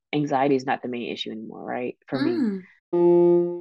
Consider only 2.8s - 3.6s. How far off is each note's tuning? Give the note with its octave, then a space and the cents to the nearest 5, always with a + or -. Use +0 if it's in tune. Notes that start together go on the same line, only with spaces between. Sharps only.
F3 -10